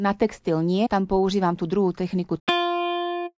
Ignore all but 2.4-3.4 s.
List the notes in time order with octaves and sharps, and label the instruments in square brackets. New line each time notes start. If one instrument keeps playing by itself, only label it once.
[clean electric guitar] F4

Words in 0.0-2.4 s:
Na textil nie, tam používam tú druhú techniku,